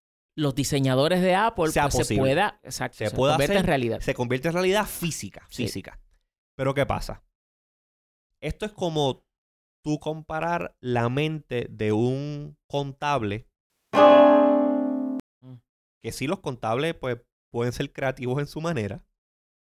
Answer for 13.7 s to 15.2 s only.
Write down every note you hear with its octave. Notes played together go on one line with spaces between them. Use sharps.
A3 C4 D4 G#4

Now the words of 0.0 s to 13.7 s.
los diseñadores de Apple Sea pues, se pueda, exacto, Se se, pueda hacer- en realidad. Se convierte en realidad física, Sí. física. Pero ¿qué pasa? Esto es como tú comparar la mente de un contable,